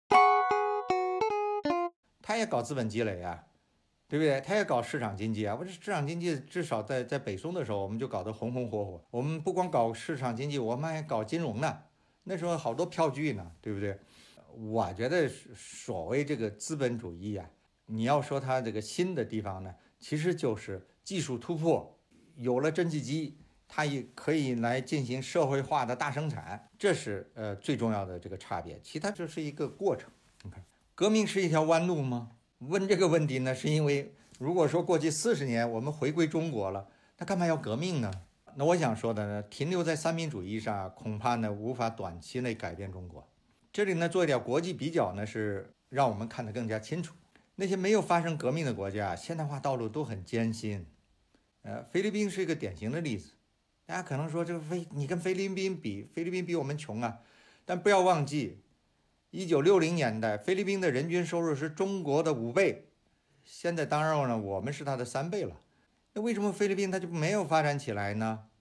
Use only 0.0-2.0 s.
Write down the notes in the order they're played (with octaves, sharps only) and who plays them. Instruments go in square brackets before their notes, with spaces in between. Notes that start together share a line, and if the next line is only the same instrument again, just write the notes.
[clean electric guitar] G#4 [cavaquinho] B4 F#5 C#6
[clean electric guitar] G#4
F#4
A4
G#4
D4
F4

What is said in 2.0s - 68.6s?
他也搞资本积累啊，对不对？他也搞市场经济啊。我这市场经济至少在在北宋的时候，我们就搞得红红火火。我们不光搞市场经济，我们还搞金融呢。那时候好多票据呢，对不对？我觉得所谓这个资本主义呀。你要说它这个新的地方呢，其实就是技术突破，有了蒸汽机，它也可以来进行社会化的大生产，这是呃最重要的这个差别。其他就是一个过程。你看，革命是一条弯路吗？问这个问题呢，是因为如果说过去四十年我们回归中国了，那干嘛要革命呢？那我想说的呢，停留在三民主义上，恐怕呢无法短期内改变中国。这里呢做一点国际比较呢，是让我们看得更加清楚。那些没有发生革命的国家，现代化道路都很艰辛。呃，菲律宾是一个典型的例子。大家可能说，这个菲你跟菲律宾比，菲律宾比我们穷啊。但不要忘记，一九六零年代，菲律宾的人均收入是中国的五倍。现在当然了，我们是它的三倍了。那为什么菲律宾它就没有发展起来呢？